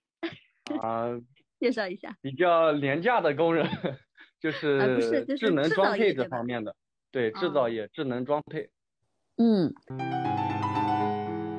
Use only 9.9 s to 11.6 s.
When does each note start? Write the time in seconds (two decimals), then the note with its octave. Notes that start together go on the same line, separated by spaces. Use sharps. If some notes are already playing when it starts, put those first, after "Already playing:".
Already playing: C3
9.99 E3 G5
10.11 F#5
10.25 G#2 G#5
10.37 A5
10.50 G#2 A5
10.63 B5
10.75 G#2 A5
10.88 F#5
11.00 G#3
11.26 E3